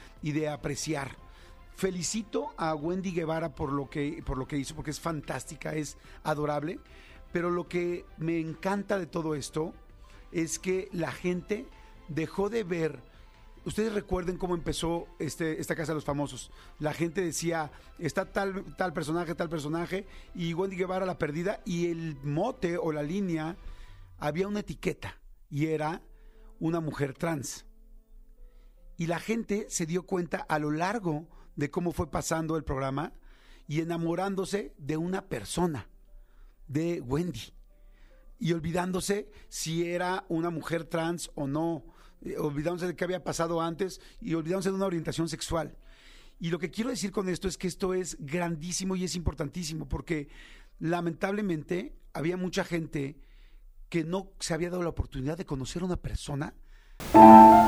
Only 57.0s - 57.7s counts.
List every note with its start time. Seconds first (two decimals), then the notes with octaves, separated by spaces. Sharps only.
57.14 A3 E4 A5
57.22 G5
57.28 A5
57.52 F5